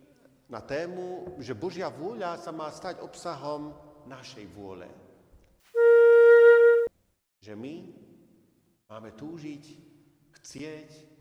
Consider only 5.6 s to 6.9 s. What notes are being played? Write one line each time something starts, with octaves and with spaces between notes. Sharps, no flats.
A#4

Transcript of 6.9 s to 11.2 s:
Že my máme túžiť, chcieť